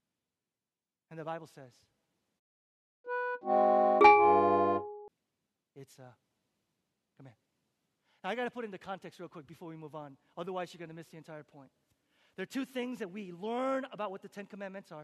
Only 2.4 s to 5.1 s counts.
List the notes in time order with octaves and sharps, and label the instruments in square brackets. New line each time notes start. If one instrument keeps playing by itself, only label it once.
[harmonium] B4
G#3 C4 F#4
[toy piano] G#4 G#5
[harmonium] G2 F4